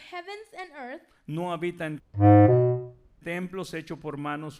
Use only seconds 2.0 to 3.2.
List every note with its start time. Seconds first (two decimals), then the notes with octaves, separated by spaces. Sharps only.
2.16 G#2
2.48 B2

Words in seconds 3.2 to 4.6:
templos hechos por manos